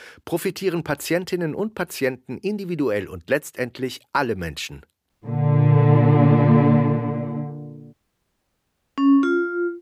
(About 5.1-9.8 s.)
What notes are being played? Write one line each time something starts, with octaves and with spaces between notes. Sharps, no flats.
A#2 D3
C#4
F4